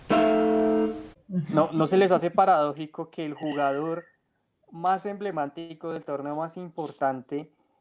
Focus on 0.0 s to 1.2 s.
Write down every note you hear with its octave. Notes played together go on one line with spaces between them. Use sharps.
A3 D#4 A4 E5 F5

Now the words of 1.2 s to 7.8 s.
No, ¿No se les hace paradójico que el jugador más emblemático del torneo más importante